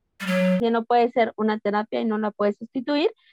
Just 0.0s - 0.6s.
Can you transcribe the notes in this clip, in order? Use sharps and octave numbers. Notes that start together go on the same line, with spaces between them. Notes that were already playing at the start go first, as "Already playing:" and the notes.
G3
F#3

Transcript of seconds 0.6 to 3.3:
bien no puede ser una terapia y no la puedes sustituir,